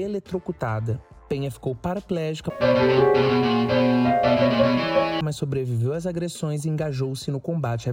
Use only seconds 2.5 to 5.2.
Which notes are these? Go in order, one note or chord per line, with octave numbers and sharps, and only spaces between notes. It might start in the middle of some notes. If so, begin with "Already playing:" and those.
Already playing: C#5 D#5
B2 C5 D5
B2
G4 A4
C3
F#4 G#4
B2
C3
B2
A#2
B2 C5 D5
D#5 F5
B2 D5 E5
B2
C#5 D#5
A#2
B2 C#5 D#5
E3
C#5 D#5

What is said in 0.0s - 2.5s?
eletrocutada. Penha ficou paraplégica,